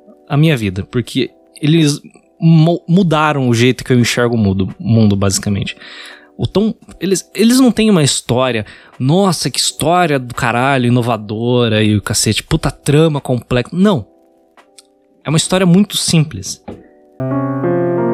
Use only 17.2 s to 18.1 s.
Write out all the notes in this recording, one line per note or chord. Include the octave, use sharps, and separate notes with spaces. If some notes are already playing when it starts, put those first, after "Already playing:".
Already playing: C3
C#4
F3
A#3